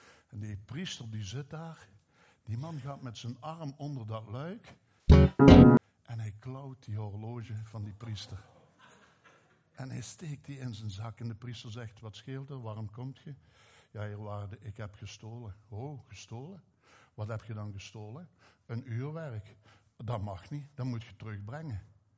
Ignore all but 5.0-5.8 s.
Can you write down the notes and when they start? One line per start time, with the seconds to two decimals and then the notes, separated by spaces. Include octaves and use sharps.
5.09 D#2 C#3 F#3
5.39 C#3
5.48 F1 F2 B2 F3
5.61 A#2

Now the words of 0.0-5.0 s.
en die priester die zit daar. Die man gaat met zijn arm onder dat luik